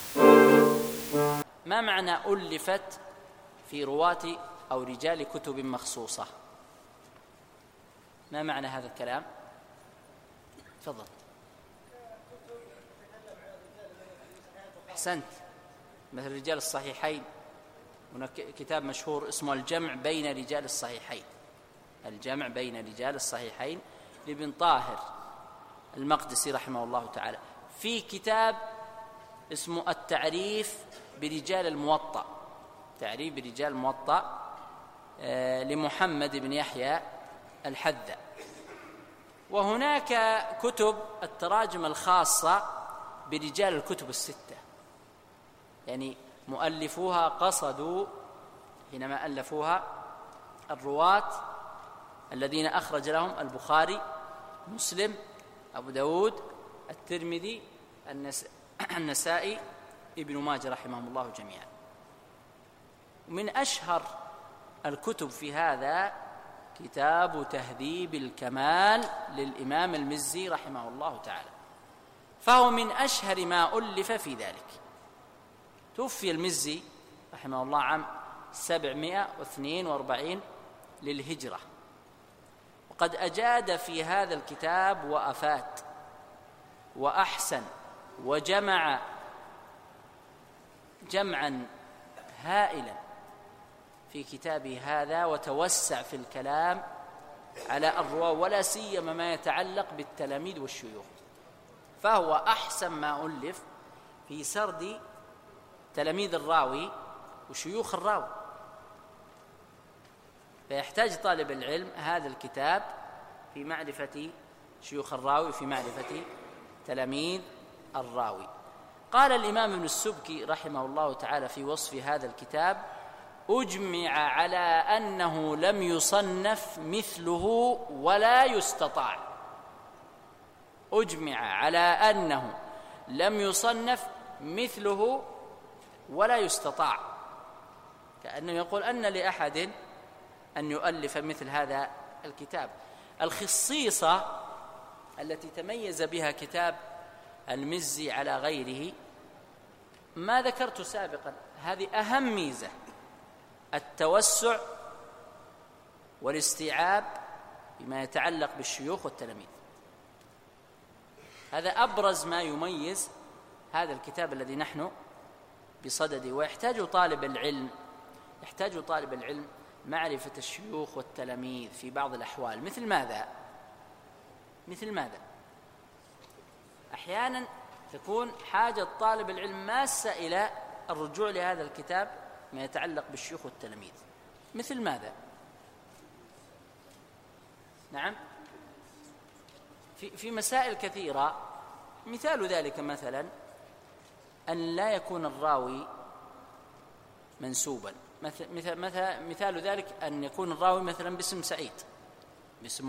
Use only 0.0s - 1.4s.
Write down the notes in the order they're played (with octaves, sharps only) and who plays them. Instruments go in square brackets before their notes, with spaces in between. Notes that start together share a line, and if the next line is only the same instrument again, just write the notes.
[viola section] D3 A#3 G4 C5
D3